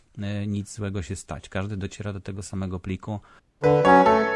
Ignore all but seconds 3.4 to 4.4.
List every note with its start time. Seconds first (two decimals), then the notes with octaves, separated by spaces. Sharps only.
3.63 D3 B4
3.85 F#3 C#4 C#5
4.05 A3 A4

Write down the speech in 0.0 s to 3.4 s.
nic złego się stać. Każdy dociera do tego samego pliku